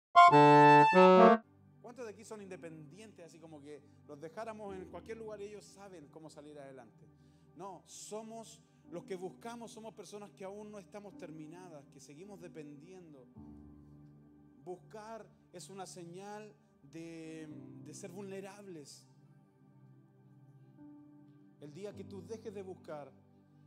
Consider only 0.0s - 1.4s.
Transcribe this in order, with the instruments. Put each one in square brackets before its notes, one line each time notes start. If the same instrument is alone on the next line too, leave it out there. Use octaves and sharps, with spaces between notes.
[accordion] F5 C6 C#6
[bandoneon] D3 [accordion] A5
[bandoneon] F#3
[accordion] A3 A#3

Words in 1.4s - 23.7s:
¿Cuántos de aquí son independientes, así como que los dejáramos en cualquier lugar y ellos saben cómo salir adelante? No, somos los que buscamos, somos personas que aún no estamos terminadas, que seguimos dependiendo. Buscar es una señal de, de ser vulnerables. El día que tú dejes de buscar,